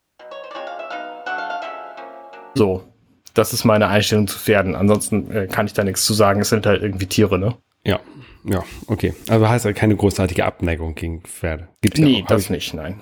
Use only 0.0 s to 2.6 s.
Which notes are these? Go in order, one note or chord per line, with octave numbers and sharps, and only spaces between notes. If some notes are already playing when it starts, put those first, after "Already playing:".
B2 F#3
C#5
C5
D5
F3 G#3 C4 C#5
F5
E5
F#3 B3 D#4 F5
D3 F#3 A3 D4 F#5
F5
F5
D3 F3 G#3 C#4 E5
F3 A#3 C#4
F#3 A#3 D4